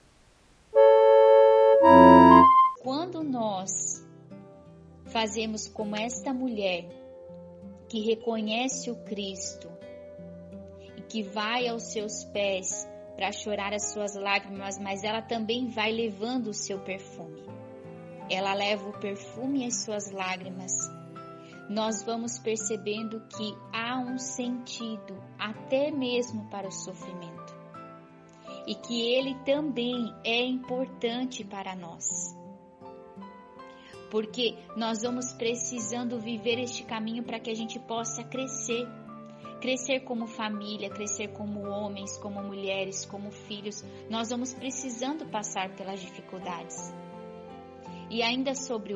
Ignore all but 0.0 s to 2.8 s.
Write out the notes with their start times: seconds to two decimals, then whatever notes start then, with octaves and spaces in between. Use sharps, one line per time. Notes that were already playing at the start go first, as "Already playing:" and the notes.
0.75 A4 C#5
1.83 F2 E4 A#5
2.30 C6